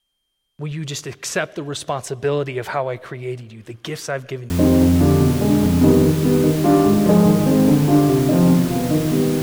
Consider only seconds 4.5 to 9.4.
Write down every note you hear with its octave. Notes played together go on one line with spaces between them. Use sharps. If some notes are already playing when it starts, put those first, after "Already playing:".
Already playing: F2
D#3 G3 C4 D#4
F2
D3 G3 D4 F4
B2
G#3 D4
F2
D#3 G3 B3
D#3
G3 B3
D#3
G3 D4 F4
G#2
F3 G#3
D#3
G#3 C4
D3
G3 D4 F4
C3
F3 C4 D#4
B2
B3 F4
D#3
G3 B3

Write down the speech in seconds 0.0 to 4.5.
Will you just accept the responsibility of how I created you, the gifts I've given